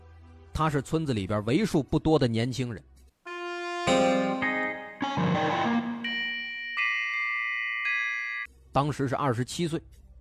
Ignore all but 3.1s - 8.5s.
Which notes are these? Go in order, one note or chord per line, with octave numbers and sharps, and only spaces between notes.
F4
F3 G3 G#3 C4
D#4 G#4 D#5
C#4 G#5
G2 D3 F3 G3
D#4 A#4 D5 D#5 G5
E4 F4 D#5 G5 G#5
A#3
A#6 D7 F#7
D6 B6 C7 D#7 F#7
C7
G#6 B6 D#7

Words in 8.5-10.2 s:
当时是二十七岁。